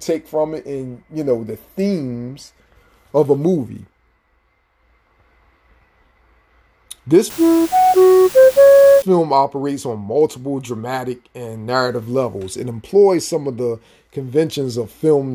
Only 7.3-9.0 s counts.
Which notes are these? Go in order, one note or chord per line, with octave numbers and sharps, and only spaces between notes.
E4
F#5
F#4
C5
C#5